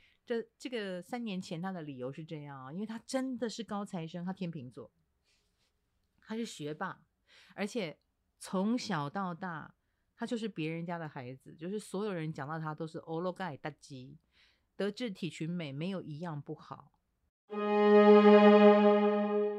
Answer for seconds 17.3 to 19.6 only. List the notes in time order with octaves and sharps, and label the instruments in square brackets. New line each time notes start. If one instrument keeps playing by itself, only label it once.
[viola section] G#3 G#4 D#5